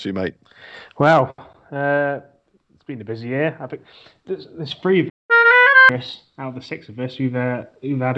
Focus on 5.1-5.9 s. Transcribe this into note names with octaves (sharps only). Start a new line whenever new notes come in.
A#4
A#4
B4
C#5
C5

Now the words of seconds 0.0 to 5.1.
to, mate? Well, uh, it's been a busy year. I think there's, there's three of